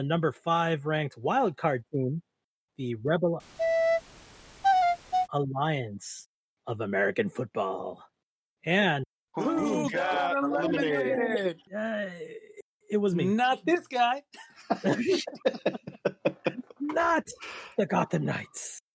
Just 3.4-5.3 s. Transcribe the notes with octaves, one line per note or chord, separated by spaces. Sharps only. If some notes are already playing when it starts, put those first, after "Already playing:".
E5
G5
F#5
F5
F#5